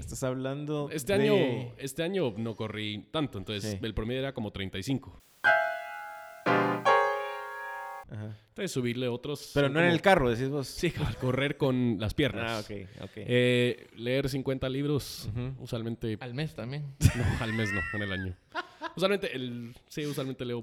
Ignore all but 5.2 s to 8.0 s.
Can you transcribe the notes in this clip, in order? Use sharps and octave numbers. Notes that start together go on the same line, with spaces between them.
E5 F5 G#5 F#6 G6
B2 D3 F3 G#3 F4 G4
G#4 A#4 C5 C#5 G5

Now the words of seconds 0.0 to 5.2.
Estás hablando Este de- año este año no corrí tanto, entonces Sí. el promedio era como 35.